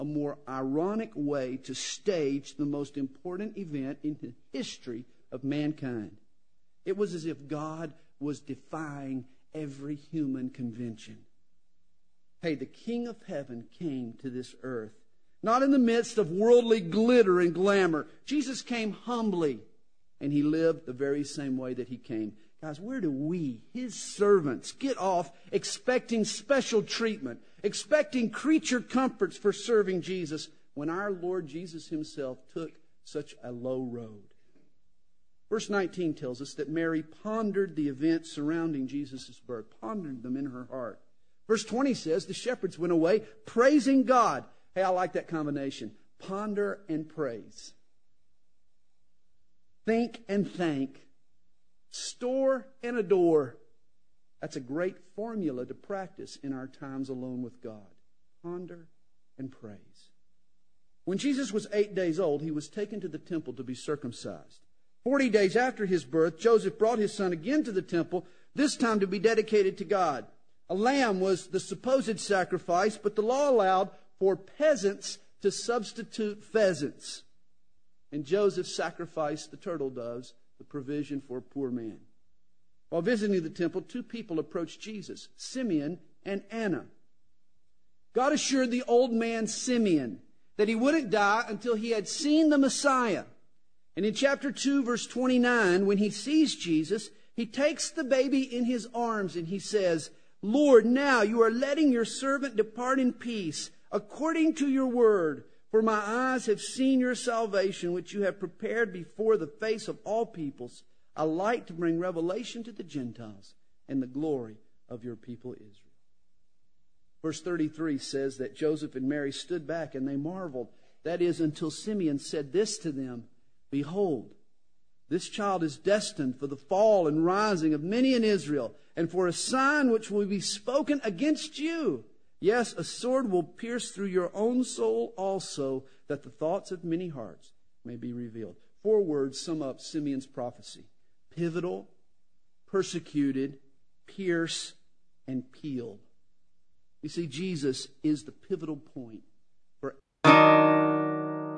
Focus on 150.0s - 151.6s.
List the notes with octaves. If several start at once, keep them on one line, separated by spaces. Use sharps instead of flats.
D#3 F#3 D4 D#4